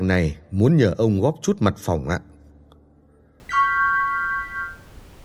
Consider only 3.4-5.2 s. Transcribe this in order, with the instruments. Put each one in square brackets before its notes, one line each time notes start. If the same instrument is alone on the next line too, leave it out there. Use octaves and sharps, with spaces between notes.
[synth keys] C#6 F6 G6 B6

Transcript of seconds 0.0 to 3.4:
này muốn nhờ ông góp chút mặt phòng ạ.